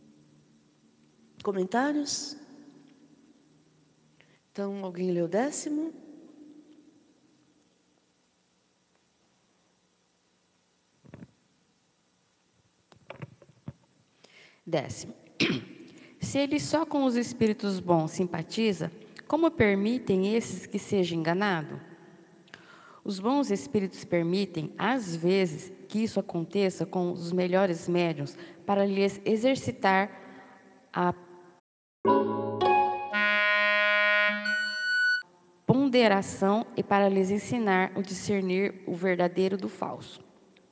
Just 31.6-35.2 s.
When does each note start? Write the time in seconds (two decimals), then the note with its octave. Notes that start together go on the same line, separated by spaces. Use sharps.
32.05 A2 G#3 C#4 G4 C5 B5
32.61 F#4 C#5 G#5
33.12 G#3
34.45 F#6